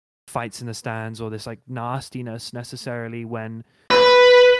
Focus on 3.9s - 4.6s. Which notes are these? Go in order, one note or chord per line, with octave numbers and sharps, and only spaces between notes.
B4